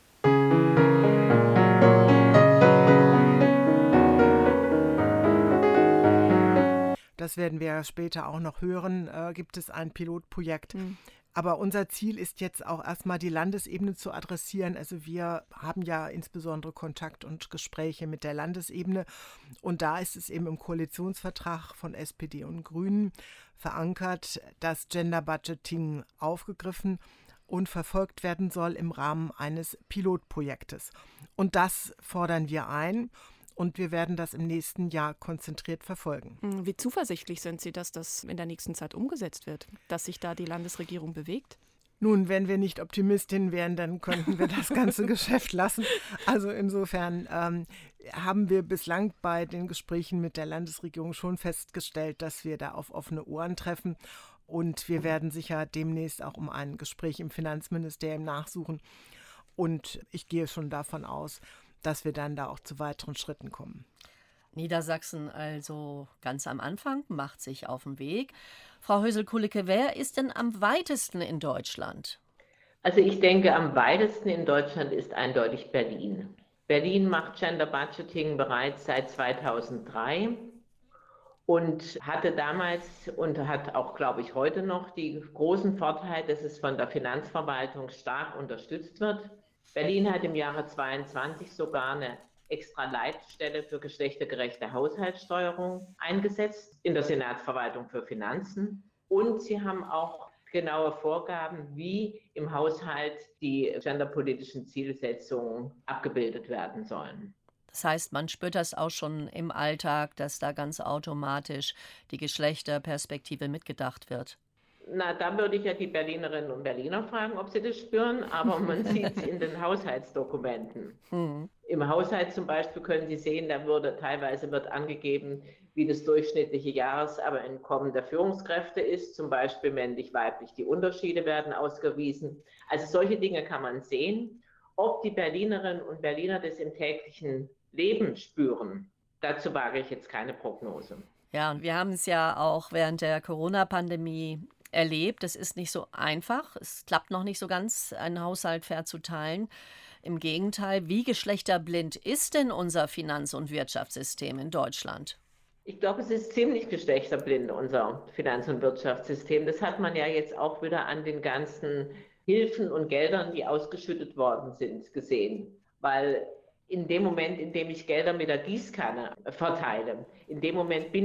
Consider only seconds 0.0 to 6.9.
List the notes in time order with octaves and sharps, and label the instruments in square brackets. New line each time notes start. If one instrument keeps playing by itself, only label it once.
[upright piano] C#3 G#4
E3
C#3 A#4
G#3
A#2
F#3
A#2 C#5
C#4
C#3 D#5
F#3 B4
C#3 B4
B3
C#4
D#3
E2 F#4
A#3 A#4
C#4 B4
B4
D#3
G#2 D#4
G#3 E4
C#4 F#4
G#4
D#3 F#4
G#2
F#3
C#4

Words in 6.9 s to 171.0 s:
das werden wir später auch noch hören, äh, gibt es ein Pilotprojekt, mhm. Aber unser Ziel ist jetzt auch erstmal die Landesebene zu adressieren. Also wir haben ja insbesondere Kontakt und Gespräche mit der Landesebene. Und da ist es eben im Koalitionsvertrag von SPD und Grünen verankert, dass Gender Budgeting aufgegriffen und verfolgt werden soll im Rahmen eines Pilotprojektes. Und das fordern wir ein und wir werden das im nächsten Jahr konzentriert verfolgen. Hm, wie zuversichtlich sind Sie, dass das in der nächsten Zeit umgesetzt wird, dass sich da die Landesregierung bewegt? Nun, wenn wir nicht Optimistin wären, dann könnten wir das ganze Geschäft lassen. Also insofern ähm, haben wir bislang bei den Gesprächen mit der Landesregierung schon festgestellt, dass wir da auf offene Ohren treffen. Und wir werden sicher demnächst auch um ein Gespräch im Finanzministerium nachsuchen. Und ich gehe schon davon aus, dass wir dann da auch zu weiteren Schritten kommen. Niedersachsen also ganz am Anfang, macht sich auf den Weg. Frau Hösel-Kulicke, wer ist denn am weitesten in Deutschland? Also ich denke, am weitesten in Deutschland ist eindeutig Berlin. Berlin macht Gender Budgeting bereits seit 2003 und hatte damals und hat auch, glaube ich, heute noch die großen Vorteile, dass es von der Finanzverwaltung stark unterstützt wird. Berlin hat im Jahre 22 sogar eine extra Leitstelle für geschlechtergerechte Haushaltssteuerung eingesetzt in der Senatsverwaltung für Finanzen. Und sie haben auch genaue Vorgaben, wie im Haushalt die genderpolitischen Zielsetzungen abgebildet werden sollen. Das heißt, man spürt das auch schon im Alltag, dass da ganz automatisch die Geschlechterperspektive mitgedacht wird. Na, da würde ich ja die Berlinerinnen und Berliner fragen, ob sie das spüren, aber man sieht es in den Haushaltsdokumenten. Mhm. Im Haushalt zum Beispiel können Sie sehen, da wurde teilweise wird angegeben, wie das durchschnittliche Jahreseinkommen der Führungskräfte ist, zum Beispiel männlich-weiblich. Die Unterschiede werden ausgewiesen. Also solche Dinge kann man sehen. Ob die Berlinerinnen und Berliner das im täglichen Leben spüren, dazu wage ich jetzt keine Prognose. Ja, und wir haben es ja auch während der Corona-Pandemie erlebt. Es ist nicht so einfach. Es klappt noch nicht so ganz, einen Haushalt fair zu teilen. Im Gegenteil, wie geschlechterblind ist denn unser Finanz- und Wirtschaftssystem in Deutschland? Ich glaube, es ist ziemlich geschlechterblind, unser Finanz- und Wirtschaftssystem. Das hat man ja jetzt auch wieder an den ganzen Hilfen und Geldern, die ausgeschüttet worden sind, gesehen. Weil in dem Moment, in dem ich Gelder mit der Gießkanne verteile, in dem Moment bin